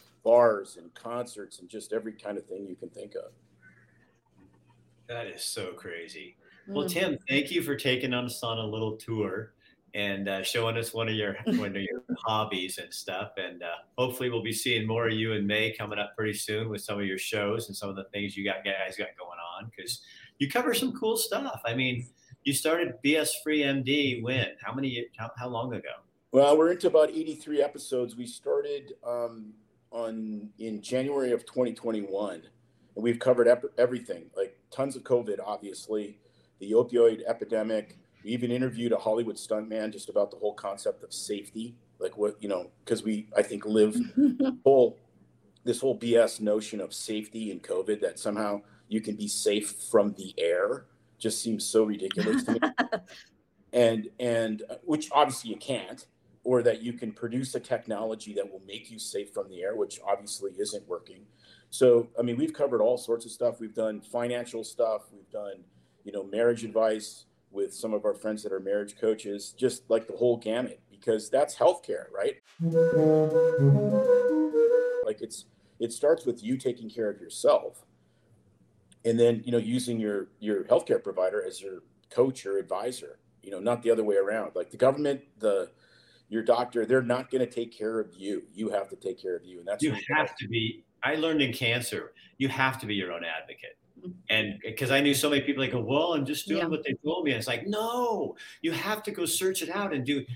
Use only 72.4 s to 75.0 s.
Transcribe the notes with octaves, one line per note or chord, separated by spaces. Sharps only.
E3
B4
D#3
B4
C#3
G#3
C5
B4
D#4
A#4
B4